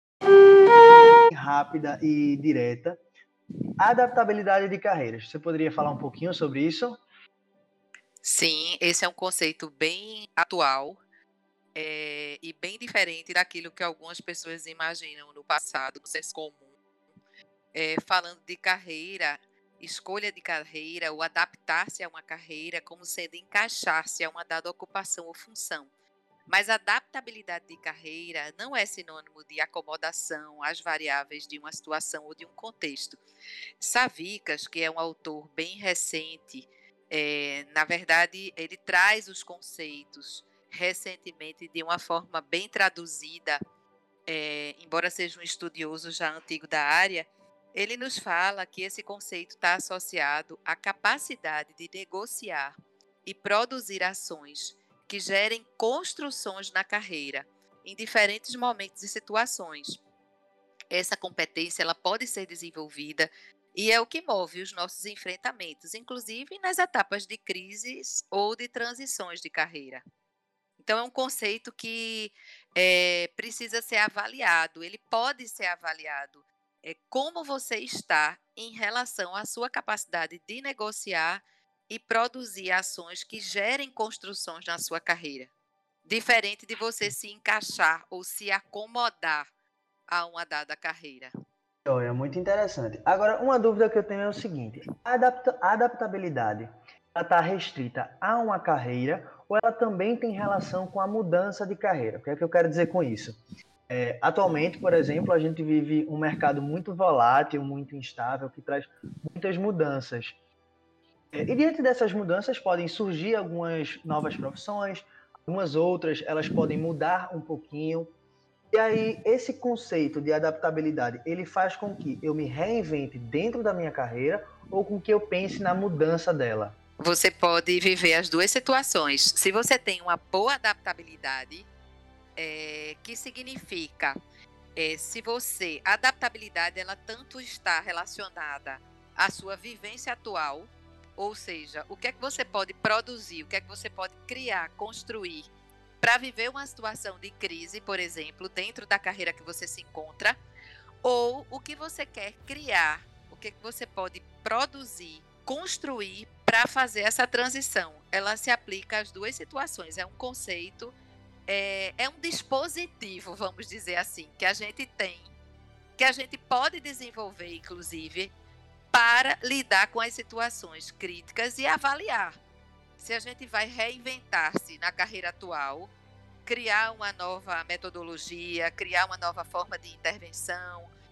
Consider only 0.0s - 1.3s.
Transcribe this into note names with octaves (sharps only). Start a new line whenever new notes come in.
G4
A#4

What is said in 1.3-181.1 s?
rápida e direta, adaptabilidade de carreiras? Você poderia falar um pouquinho sobre isso? Sim, esse é um conceito bem atual é, e bem diferente daquilo que algumas pessoas imaginam no passado, no senso comum. É, falando de carreira, escolha de carreira, ou adaptar-se a uma carreira como sendo encaixar-se a uma dada ocupação ou função. Mas adaptabilidade de carreira não é sinônimo de acomodação às variáveis de uma situação ou de um contexto. Savicas, que é um autor bem recente, é, na verdade, ele traz os conceitos recentemente de uma forma bem traduzida, é, embora seja um estudioso já antigo da área, ele nos fala que esse conceito está associado à capacidade de negociar e produzir ações que gerem construções na carreira em diferentes momentos e situações. Essa competência ela pode ser desenvolvida e é o que move os nossos enfrentamentos, inclusive nas etapas de crises ou de transições de carreira. Então, é um conceito que é, precisa ser avaliado, ele pode ser avaliado. É, como você está em relação à sua capacidade de negociar e produzir ações que gerem construções na sua carreira. Diferente de você se encaixar ou se acomodar a uma dada carreira. É muito interessante. Agora, uma dúvida que eu tenho é o seguinte: a adapta adaptabilidade está restrita a uma carreira ou ela também tem relação com a mudança de carreira? O que é que eu quero dizer com isso? É, atualmente, por exemplo, a gente vive um mercado muito volátil, muito instável, que traz muitas mudanças. É, e diante dessas mudanças podem surgir algumas novas profissões, algumas outras elas podem mudar um pouquinho. E aí, esse conceito de adaptabilidade, ele faz com que eu me reinvente dentro da minha carreira ou com que eu pense na mudança dela? Você pode viver as duas situações. Se você tem uma boa adaptabilidade, é, que significa, é, se você, adaptabilidade, ela tanto está relacionada à sua vivência atual, ou seja, o que é que você pode produzir, o que é que você pode criar, construir para viver uma situação de crise, por exemplo, dentro da carreira que você se encontra, ou o que você quer criar, o que, você pode produzir, construir para fazer essa transição. Ela se aplica às duas situações. É um conceito, é, é um dispositivo, vamos dizer assim, que a gente tem, que a gente pode desenvolver, inclusive, para lidar com as situações críticas e avaliar se a gente vai reinventar-se na carreira atual, criar uma nova metodologia, criar uma nova forma de intervenção,